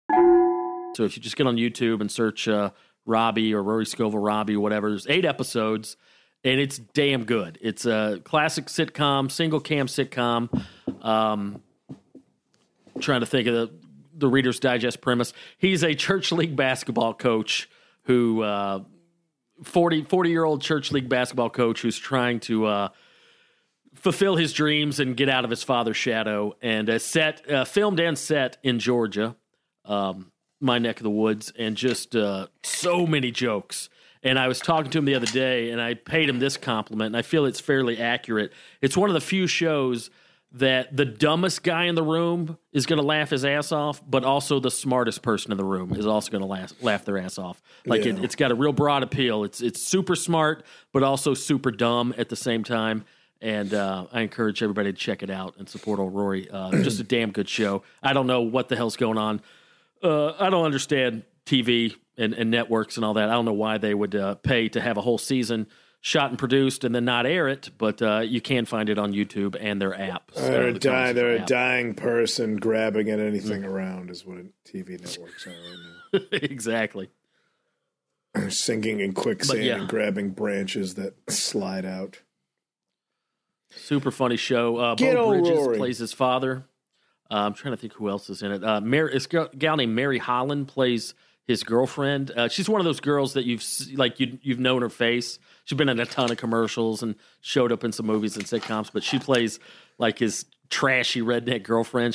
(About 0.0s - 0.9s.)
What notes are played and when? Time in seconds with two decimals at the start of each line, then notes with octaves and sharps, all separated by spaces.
0.09 D#4
0.13 F#5
0.16 F4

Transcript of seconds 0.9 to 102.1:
So if you just get on YouTube and search uh, Robbie or Rory Scovel Robbie, whatever, there's eight episodes, and it's damn good. It's a classic sitcom, single cam sitcom. Um, trying to think of the the Reader's Digest premise. He's a church league basketball coach who uh, 40 40 year old church league basketball coach who's trying to uh, fulfill his dreams and get out of his father's shadow. And uh, set uh, filmed and set in Georgia, um, my neck of the woods, and just uh, so many jokes. And I was talking to him the other day, and I paid him this compliment, and I feel it's fairly accurate. It's one of the few shows that the dumbest guy in the room is going to laugh his ass off, but also the smartest person in the room is also going to laugh, laugh their ass off. Like it, Yeah. it's got a real broad appeal. It's it's super smart, but also super dumb at the same time. And uh, I encourage everybody to check it out and support old Rory. Uh, just a damn good show. I don't know what the hell's going on. Uh, I don't understand TV and, and networks and all that. I don't know why they would uh, pay to have a whole season shot and produced and then not air it, but uh, you can find it on YouTube and their app. So They're, a di- they're a dying person grabbing at anything around, is what TV networks are right now. exactly. Sinking in quicksand yeah. and grabbing branches that slide out. Super funny show. Uh, Beau Bridges Rory. plays his father. Uh, I'm trying to think who else is in it. Uh, Mary, this girl, gal named Mary Holland plays his girlfriend. Uh, she's one of those girls that you've like you you've known her face. She's been in a ton of commercials and showed up in some movies and sitcoms. But she plays like his trashy redneck girlfriend.